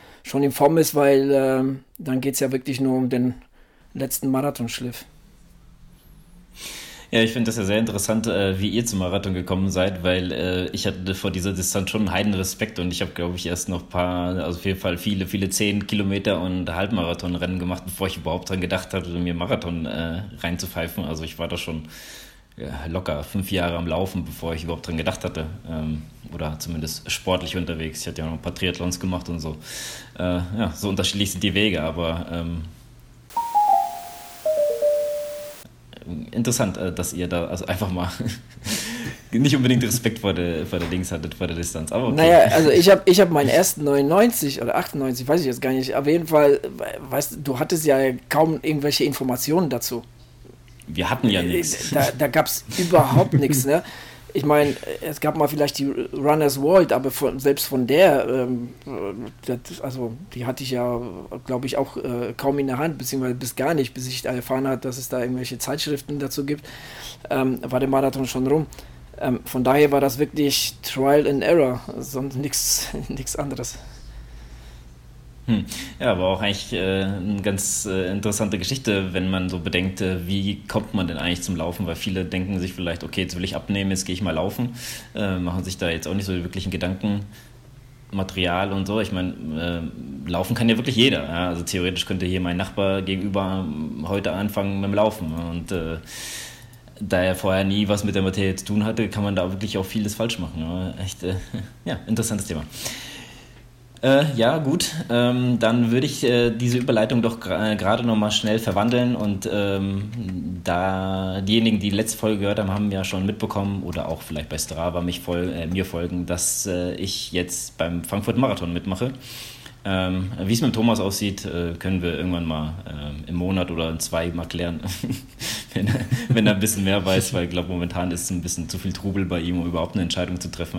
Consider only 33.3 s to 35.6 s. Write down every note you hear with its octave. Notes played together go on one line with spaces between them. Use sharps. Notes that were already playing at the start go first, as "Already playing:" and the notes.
A#5
G#5
G5
F5
D#5
D5
A#4
D5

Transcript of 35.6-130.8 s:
interessant, äh, dass ihr da also einfach mal nicht unbedingt Respekt vor der, vor der Dings hattet, vor der Distanz. Aber okay. Naja, also ich habe ich hab meinen ersten 99 oder 98, weiß ich jetzt gar nicht. Auf jeden Fall, weißt du, hattest ja kaum irgendwelche Informationen dazu. Wir hatten ja nichts. Da, da gab es überhaupt nichts. Ne? ich meine, es gab mal vielleicht die Runners World, aber von, selbst von der, ähm, das, also die hatte ich ja, glaube ich, auch äh, kaum in der Hand, beziehungsweise bis gar nicht, bis ich erfahren habe, dass es da irgendwelche Zeitschriften dazu gibt, ähm, war der Marathon schon rum. Ähm, von daher war das wirklich Trial and Error, sonst nichts anderes. Hm. Ja, aber auch eigentlich äh, eine ganz äh, interessante Geschichte, wenn man so bedenkt, äh, wie kommt man denn eigentlich zum Laufen? Weil viele denken sich vielleicht, okay, jetzt will ich abnehmen, jetzt gehe ich mal laufen, äh, machen sich da jetzt auch nicht so wirklichen Gedanken. Material und so. Ich meine, äh, laufen kann ja wirklich jeder. Ja? Also theoretisch könnte hier mein Nachbar gegenüber heute anfangen mit dem Laufen. Und äh, da er vorher nie was mit der Materie zu tun hatte, kann man da wirklich auch vieles falsch machen. Ja? Echt, ja, interessantes Thema. Äh, ja, gut. Ähm, dann würde ich äh, diese Überleitung doch äh, gerade noch mal schnell verwandeln. Und ähm, da diejenigen, die die letzte Folge gehört haben, haben ja schon mitbekommen oder auch vielleicht bei Strava mich voll, äh, mir folgen, dass äh, ich jetzt beim Frankfurt Marathon mitmache. Ähm, Wie es mit Thomas aussieht, äh, können wir irgendwann mal äh, im Monat oder in zwei mal klären, wenn, er, wenn er ein bisschen mehr weiß, weil ich glaube, momentan ist es ein bisschen zu viel Trubel bei ihm, um überhaupt eine Entscheidung zu treffen.